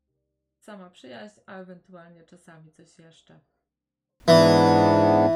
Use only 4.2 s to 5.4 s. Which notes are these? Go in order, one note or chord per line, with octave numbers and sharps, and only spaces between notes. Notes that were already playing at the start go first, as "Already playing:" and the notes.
G#2 E3 B3 D4